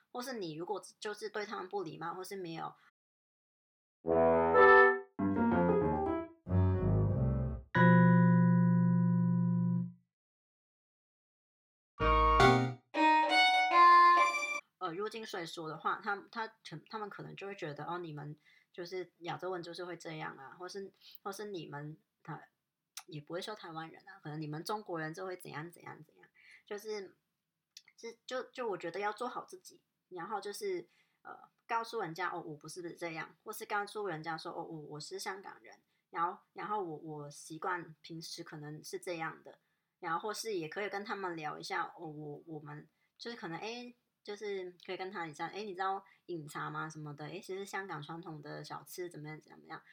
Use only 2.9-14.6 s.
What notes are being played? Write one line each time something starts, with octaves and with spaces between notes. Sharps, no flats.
E2
B3 G4 A4
G2
A#3
F2
G#4
D#2
G4
E4
F#2 F#3
G#1
C2 A2
B2 F3 B5 F#6 G#6 A#6
A1 D#4 A#4 C#6
B2 A#3 C4 G4 F5 F#5
D#4
F#5
F4
D6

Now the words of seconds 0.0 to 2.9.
或是你如果就是对他们不礼貌，或是没有